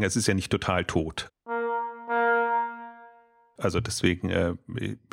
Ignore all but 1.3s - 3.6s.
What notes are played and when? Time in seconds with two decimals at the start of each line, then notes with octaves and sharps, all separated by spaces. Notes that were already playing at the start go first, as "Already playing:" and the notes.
1.48 A#3
2.09 A#3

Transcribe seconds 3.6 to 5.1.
Also deswegen äh, ich